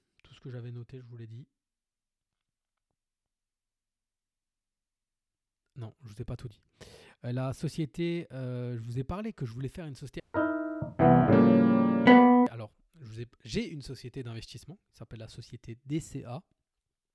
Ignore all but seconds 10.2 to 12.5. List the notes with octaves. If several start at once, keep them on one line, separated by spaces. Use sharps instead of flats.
D#4 E4 A#4
C2 C3 E3 B3
A2 C#3 F3 G3 A#3
B3